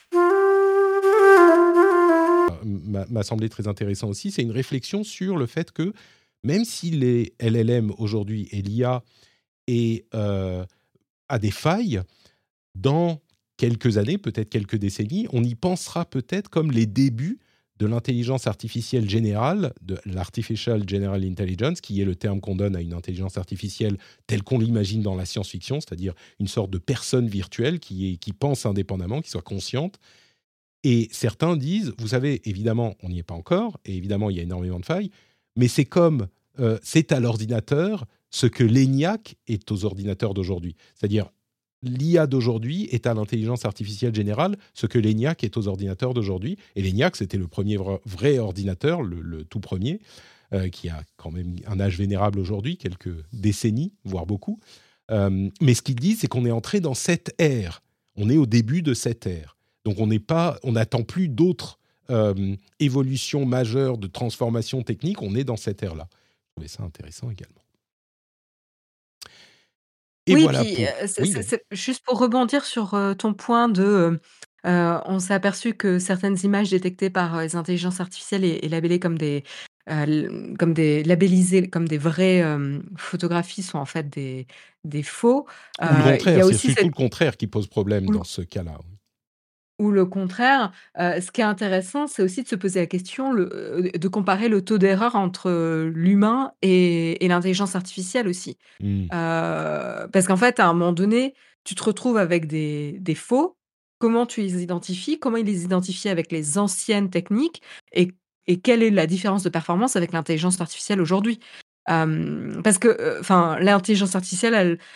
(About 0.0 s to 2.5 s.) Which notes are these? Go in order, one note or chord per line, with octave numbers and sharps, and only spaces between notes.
F4
G4
G4
A4
G4
F4
E4
F4
F4
G4
F4
E4
F4